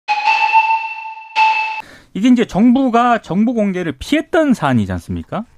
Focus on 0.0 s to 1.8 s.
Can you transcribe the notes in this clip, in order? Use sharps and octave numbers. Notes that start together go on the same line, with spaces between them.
G#5
A5
A5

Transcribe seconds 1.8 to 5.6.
이게 이제 정부가 정보 공개를 피했던 사안이지 않습니까?